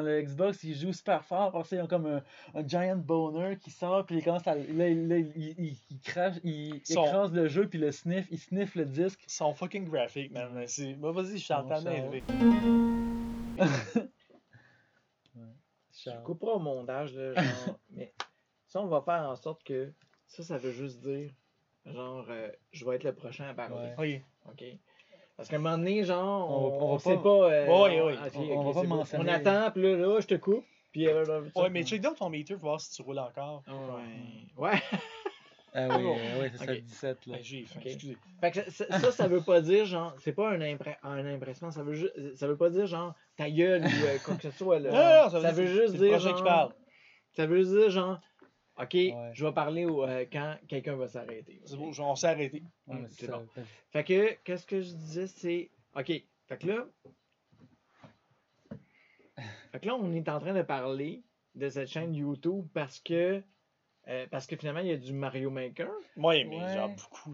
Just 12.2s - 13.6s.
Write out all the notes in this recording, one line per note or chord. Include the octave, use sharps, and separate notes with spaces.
C4
A#3
G#3
A#3